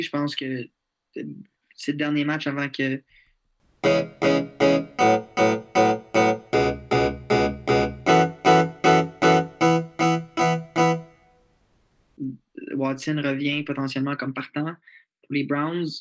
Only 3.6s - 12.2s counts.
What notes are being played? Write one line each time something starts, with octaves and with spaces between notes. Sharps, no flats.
E2 C#3 G#3 C#4
E2 C#3 G#3 C#4
E2 C#3 G#3 C#4
A2 F#3 B3
A2 F#3 B3
A2 F#3 B3
A2 F#3 B3
C#2 B2 G#3
C#2 B2 G#3
C#2 B2 G#3
C#2 B2 G#3
F#2 E3 B3 F#4 A4
F#2 E3 B3 F#4 A4
F#2 E3 B3 F#4 A4
F#2 E3 B3 F#4 A4
E3 B3 E4
E3 B3 E4
E3 B3 E4
E3 B3 E4